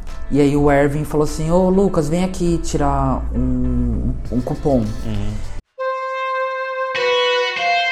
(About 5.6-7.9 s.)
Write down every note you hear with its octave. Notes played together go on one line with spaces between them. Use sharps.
C5
F#4 B4
C5 F5